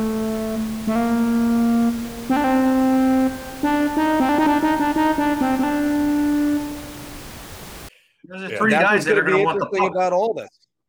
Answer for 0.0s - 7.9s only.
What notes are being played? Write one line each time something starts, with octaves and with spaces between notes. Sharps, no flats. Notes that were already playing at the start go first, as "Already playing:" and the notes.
Already playing: A3
A3
A#3
C4
D4
C4
D4
D#4
C4
D4
D#4
D4
D#4
D4
D#4
D4
C4
C4
D4